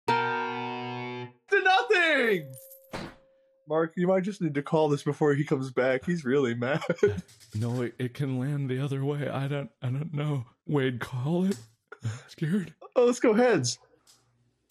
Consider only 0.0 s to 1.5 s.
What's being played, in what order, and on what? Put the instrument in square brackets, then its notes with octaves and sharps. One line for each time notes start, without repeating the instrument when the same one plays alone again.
[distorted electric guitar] B2 [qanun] A#4 G5 A5 [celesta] A#5